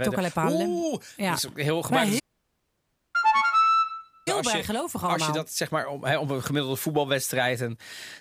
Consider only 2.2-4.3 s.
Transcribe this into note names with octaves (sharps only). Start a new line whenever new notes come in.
F6
A5
C#6
F6
E6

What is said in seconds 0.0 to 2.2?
Tocca le palle. Oeh, Ja. dat is heel gebruikelijk.